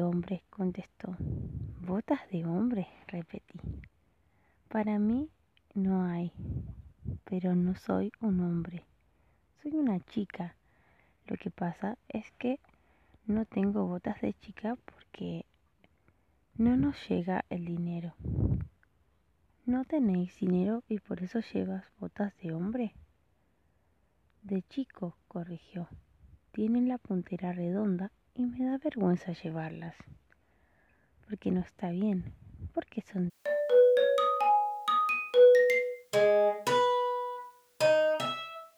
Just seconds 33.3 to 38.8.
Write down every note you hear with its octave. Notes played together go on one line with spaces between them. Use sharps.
D5
B4
C#5
D#6
G#5
D#6
D#7
B4
A#6
C7
G#3
B4
D#4
E5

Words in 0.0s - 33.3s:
hombre, contestó. Botas de hombre, repetí. Para mí no hay, pero no soy un hombre. Soy una chica. Lo que pasa es que no tengo botas de chica porque no nos llega el dinero. ¿No tenéis dinero y por eso llevas botas de hombre? De chico, corrigió. Tienen la puntera redonda y me da vergüenza llevarlas. Porque no está bien, porque son